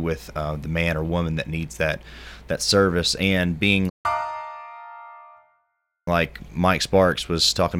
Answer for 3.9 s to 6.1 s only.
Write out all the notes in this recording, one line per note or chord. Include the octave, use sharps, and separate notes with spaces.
D#5 F5 A5 A#5 D6 F#6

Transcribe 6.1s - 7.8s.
like Mike Sparks was talking